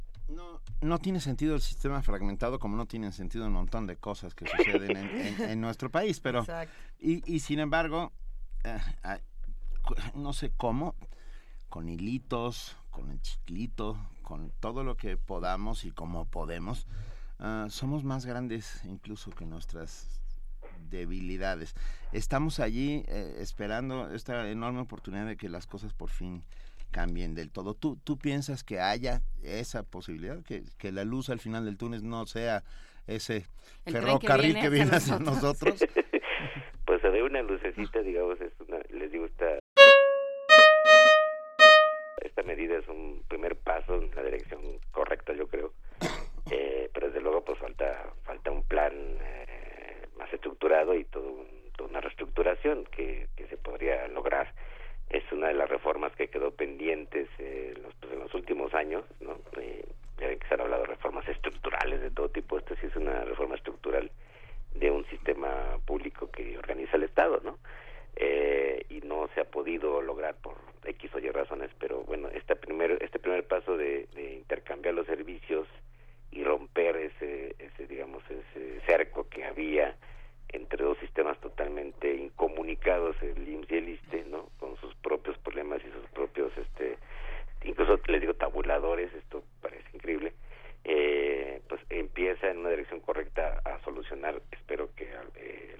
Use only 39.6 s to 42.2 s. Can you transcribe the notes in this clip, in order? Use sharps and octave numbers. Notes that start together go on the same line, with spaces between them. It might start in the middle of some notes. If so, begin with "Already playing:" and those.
C#5
D#5
D#5
D#5